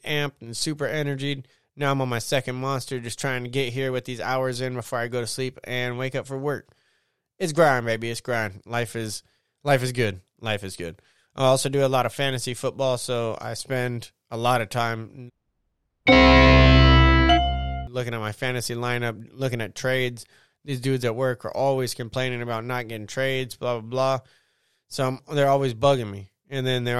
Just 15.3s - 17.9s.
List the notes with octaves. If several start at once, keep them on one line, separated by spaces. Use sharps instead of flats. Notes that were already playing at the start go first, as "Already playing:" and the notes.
C2 C3 C4 E4 F#5
F5 F#7